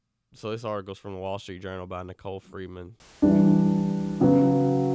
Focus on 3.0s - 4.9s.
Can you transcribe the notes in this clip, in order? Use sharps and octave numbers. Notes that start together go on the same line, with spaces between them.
E3 G3 D4
C#3 F#3 B3 F#4